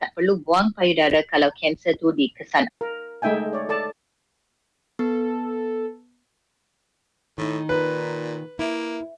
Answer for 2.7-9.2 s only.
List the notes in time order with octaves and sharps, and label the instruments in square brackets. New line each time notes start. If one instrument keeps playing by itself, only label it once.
[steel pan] A#4
G#3 A3 D#4 E5 G5 G#5
C#5 D5
A4 D5 A5
[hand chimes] B3 [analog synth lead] A4
[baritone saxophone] A2 [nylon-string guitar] D#3 D#4
[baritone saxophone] A#2 [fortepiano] B4
[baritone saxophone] A#3 [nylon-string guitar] E4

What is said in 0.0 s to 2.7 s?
tak perlu buang payudara kalau kanser tu di kesan